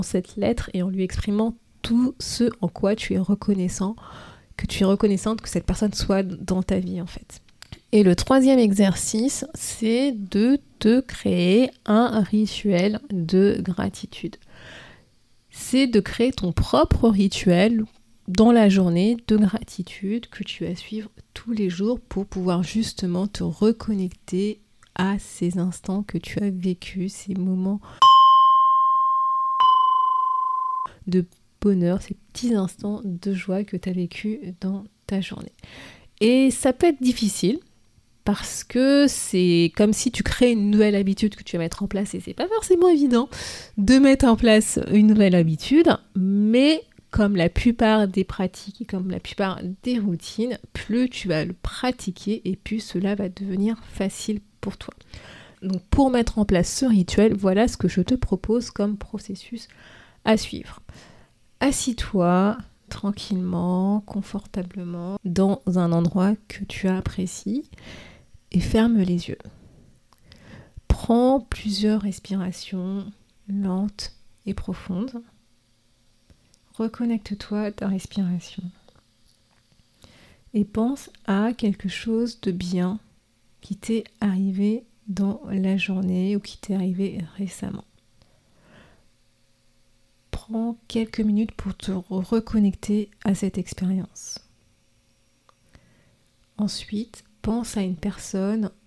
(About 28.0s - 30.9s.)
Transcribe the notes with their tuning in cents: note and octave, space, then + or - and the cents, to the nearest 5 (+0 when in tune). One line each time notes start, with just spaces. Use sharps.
C6 +20
C6 -25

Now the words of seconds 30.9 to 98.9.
de bonheur, ces petits instants de joie que tu as vécu dans ta journée. Et ça peut être difficile parce que c'est comme si tu crées une nouvelle habitude que tu vas mettre en place et c'est pas forcément évident de mettre en place une nouvelle habitude, mais comme la plupart des pratiques et comme la plupart des routines, plus tu vas le pratiquer et plus cela va devenir facile pour toi. Donc pour mettre en place ce rituel, voilà ce que je te propose comme processus à suivre. Assis-toi, tranquillement, confortablement, dans un endroit que tu apprécies et ferme les yeux. Prends plusieurs respirations lentes et profondes. Reconnecte-toi à ta respiration et pense à quelque chose de bien qui t'est arrivé dans la journée ou qui t'est arrivé récemment prends quelques minutes pour te reconnecter à cette expérience. Ensuite, pense à une personne